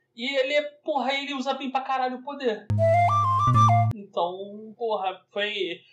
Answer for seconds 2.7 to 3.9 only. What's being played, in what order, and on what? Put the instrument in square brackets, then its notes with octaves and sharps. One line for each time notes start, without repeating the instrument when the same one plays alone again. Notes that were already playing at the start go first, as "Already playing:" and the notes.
Already playing: [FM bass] G#2
[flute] E5
F5
D6
C6
D6
[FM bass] B2
[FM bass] A2 [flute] D6
[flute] F5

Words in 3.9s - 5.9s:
Então, porra, foi.